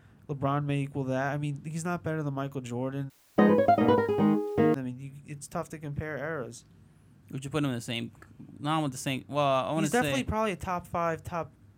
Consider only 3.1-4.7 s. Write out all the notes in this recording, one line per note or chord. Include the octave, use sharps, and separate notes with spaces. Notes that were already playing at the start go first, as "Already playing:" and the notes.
F3 G#3 B3 D#4 D#5
B4
C#5
F5
B2 A#3 D#4 D#5
B4
A#4
G#4
D#3 G#3 D#4
D#3 A#3